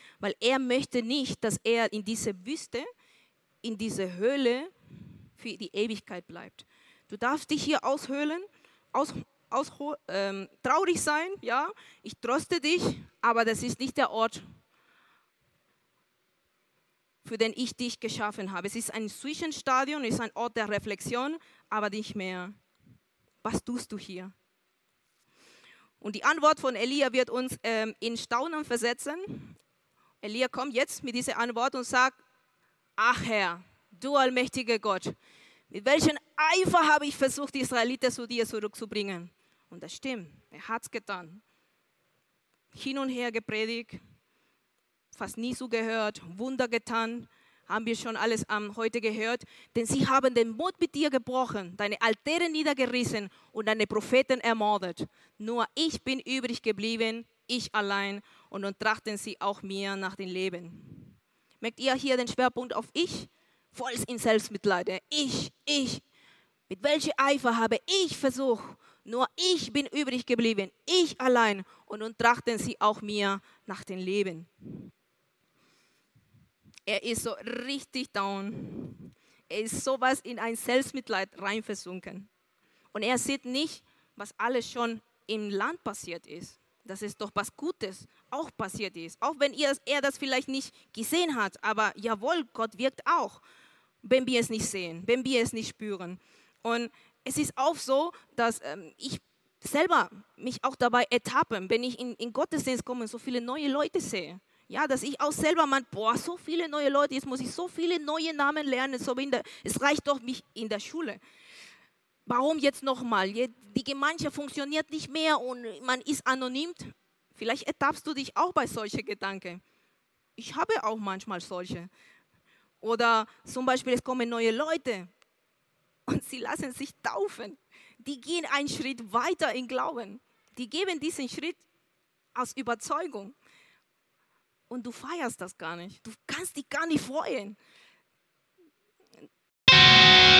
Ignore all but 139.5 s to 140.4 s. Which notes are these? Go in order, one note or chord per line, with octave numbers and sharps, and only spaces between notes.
F#4 C5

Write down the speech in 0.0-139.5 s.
Weil er möchte nicht, dass er in diese Wüste, in diese Höhle für die Ewigkeit bleibt. Du darfst dich hier aushöhlen, aus, aus, ähm, traurig sein, ja, ich tröste dich, aber das ist nicht der Ort, für den ich dich geschaffen habe. Es ist ein Zwischenstadion, es ist ein Ort der Reflexion, aber nicht mehr. Was tust du hier? Und die Antwort von Elia wird uns ähm, in Staunen versetzen. Elia kommt jetzt mit dieser Antwort und sagt, ach Herr, du allmächtiger Gott, mit welchem Eifer habe ich versucht, die Israeliten zu dir zurückzubringen. Und das stimmt, er hat es getan. Hin und her gepredigt, fast nie so gehört, Wunder getan, haben wir schon alles ähm, heute gehört. Denn sie haben den Mut mit dir gebrochen, deine Altäre niedergerissen und deine Propheten ermordet. Nur ich bin übrig geblieben, ich allein, und nun trachten sie auch mir nach dem Leben. Merkt ihr hier den Schwerpunkt auf ich? Voll in Selbstmitleid. Ich, ich. Mit welchem Eifer habe ich versucht? Nur ich bin übrig geblieben, ich allein. Und nun trachten sie auch mir nach dem Leben. Er ist so richtig down. Er ist sowas in ein Selbstmitleid reinversunken. Und er sieht nicht, was alles schon im Land passiert ist. Dass es doch was Gutes auch passiert ist. Auch wenn er das vielleicht nicht gesehen hat. Aber jawohl, Gott wirkt auch wenn wir es nicht sehen, wenn wir es nicht spüren. Und es ist auch so, dass ähm, ich selber mich auch dabei ertappe, wenn ich in, in Gottesdienst komme und so viele neue Leute sehe. Ja, dass ich auch selber meine, boah, so viele neue Leute, jetzt muss ich so viele neue Namen lernen, so der, es reicht doch mich in der Schule. Warum jetzt nochmal? Die Gemeinschaft funktioniert nicht mehr und man ist anonym. Vielleicht ertappst du dich auch bei solchen Gedanken. Ich habe auch manchmal solche. Oder zum Beispiel, es kommen neue Leute und sie lassen sich taufen. Die gehen einen Schritt weiter im Glauben. Die geben diesen Schritt aus Überzeugung. Und du feierst das gar nicht. Du kannst dich gar nicht freuen.